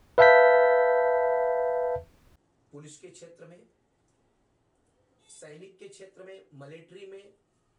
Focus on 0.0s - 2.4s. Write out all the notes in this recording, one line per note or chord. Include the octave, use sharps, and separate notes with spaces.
B4 E5 F5 A5 G6 B6